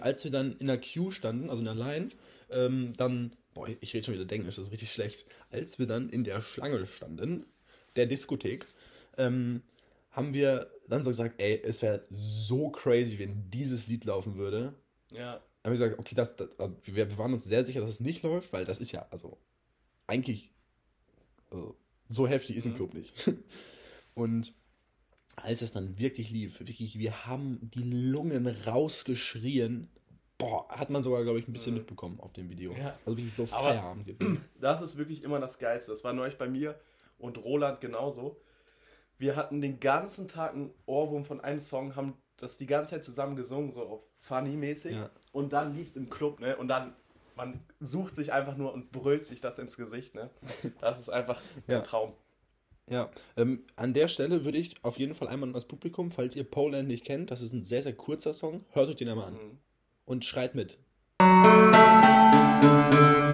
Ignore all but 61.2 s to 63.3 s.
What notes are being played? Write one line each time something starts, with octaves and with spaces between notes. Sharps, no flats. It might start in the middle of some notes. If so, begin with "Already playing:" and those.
Already playing: F#3 D5
A3
A3 E5
A3 G5
D3
D3
D3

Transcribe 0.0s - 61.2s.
Als wir dann in der Queue standen, also in der Line, ähm, dann, boah, ich rede schon wieder Englisch, das ist richtig schlecht. Als wir dann in der Schlange standen, der Diskothek, ähm, haben wir dann so gesagt, ey, es wäre so crazy, wenn dieses Lied laufen würde. Ja, Dann haben wir gesagt, okay, das, das, also wir, wir waren uns sehr sicher, dass es nicht läuft, weil das ist ja, also, eigentlich, also, so heftig ist ein Mhm. Club nicht. Und als es dann wirklich lief, wirklich, wir haben die Lungen rausgeschrien. Boah, hat man sogar, glaube ich, ein bisschen mitbekommen auf dem Video. Ja. Also wirklich so Aber- Feierabend gewesen. das ist wirklich immer das Geilste. Das war neulich bei mir und Roland genauso. Wir hatten den ganzen Tag einen Ohrwurm von einem Song, haben das die ganze Zeit zusammen gesungen, so auf funny-mäßig. Ja. Und dann lief es im Club, ne? Und dann, man sucht sich einfach nur und brüllt sich das ins Gesicht, ne? Das ist einfach Ja. ein Traum. Ja, ähm, an der Stelle würde ich auf jeden Fall einmal an das Publikum, falls ihr Poland nicht kennt, das ist ein sehr, sehr kurzer Song, hört euch den einmal an Mhm. und schreit mit.